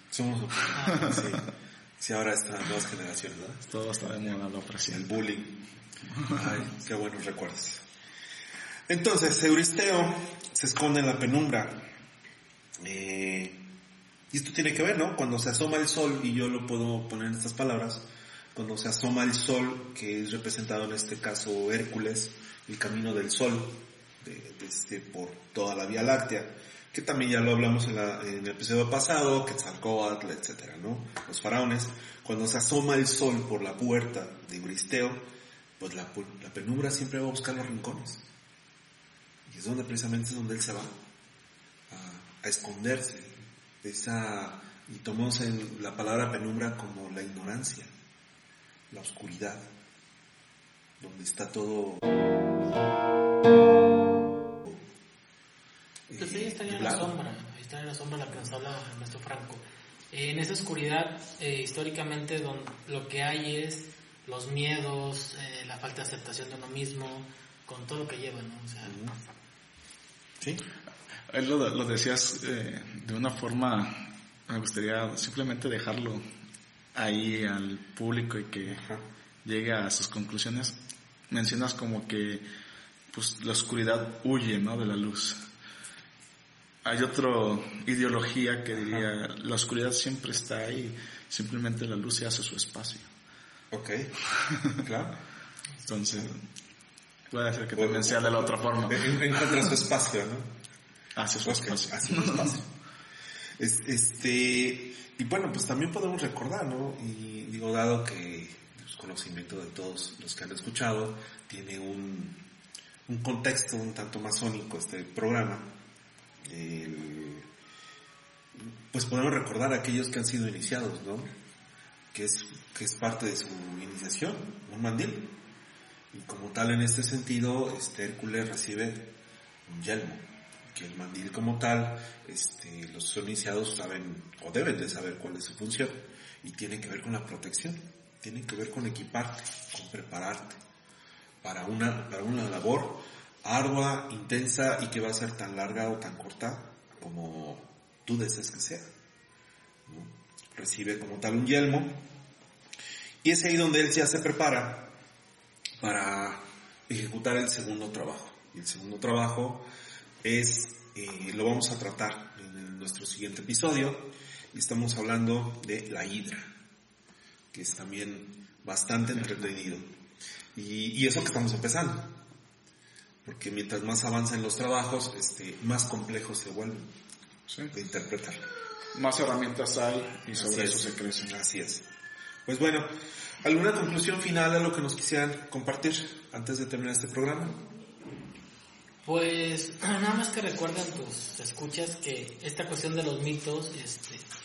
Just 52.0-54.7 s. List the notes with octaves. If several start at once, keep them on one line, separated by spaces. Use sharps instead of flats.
F#2 E3 G3 A#3 E4
A#2 A#3 E4
G2 D3 A#3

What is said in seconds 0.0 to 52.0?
Somos Ah. sí. sí, ahora estas nuevas generaciones, ¿verdad? Todo está de moda la El opresión. bullying. Ay, qué buenos recuerdos. Entonces, Euristeo se esconde en la penumbra. Eh, y esto tiene que ver, ¿no? Cuando se asoma el sol, y yo lo puedo poner en estas palabras, cuando se asoma el sol, que es representado en este caso Hércules, el camino del sol, de, este, por toda la Vía Láctea, que también ya lo hablamos en, la- en el episodio pasado, Quetzalcóatl, etcétera, ¿no? Los faraones, cuando se asoma el sol por la puerta de Euristeo, pues la, penumbra siempre va a buscar los rincones. Y es donde precisamente es donde él se va a esconderse. Esa, y tomamos en la palabra penumbra como la ignorancia, la oscuridad, donde está todo.